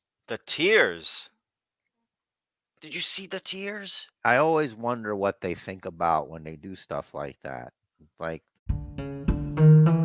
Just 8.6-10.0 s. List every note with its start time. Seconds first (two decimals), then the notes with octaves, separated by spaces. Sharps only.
8.69 D3
8.98 C#3
9.28 D3
9.57 D#3
9.86 E3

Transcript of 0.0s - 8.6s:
The tears. Did you see the tears? I always wonder what they think about when they do stuff like that. Like,